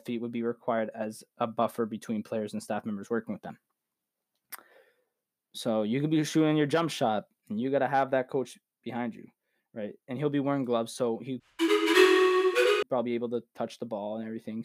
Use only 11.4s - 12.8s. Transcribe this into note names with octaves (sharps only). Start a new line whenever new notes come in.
E4
G#4
E4
F#4
B4
G#4